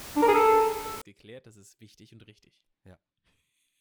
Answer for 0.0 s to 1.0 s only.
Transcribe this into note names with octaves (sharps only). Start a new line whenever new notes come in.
D4
A#4
G#4
A4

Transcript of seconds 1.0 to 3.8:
geklärt, das ist wichtig und richtig. Ja.